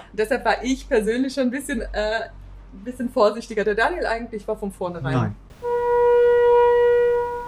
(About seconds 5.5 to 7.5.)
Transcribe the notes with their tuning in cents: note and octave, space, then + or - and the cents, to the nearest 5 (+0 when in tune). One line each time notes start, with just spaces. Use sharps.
B4 -45